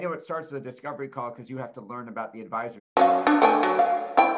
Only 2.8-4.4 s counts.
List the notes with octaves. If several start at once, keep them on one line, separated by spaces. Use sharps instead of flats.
F#3 C#4 F5
D4
A3 G5 G#5
F#3
F5
E4 G5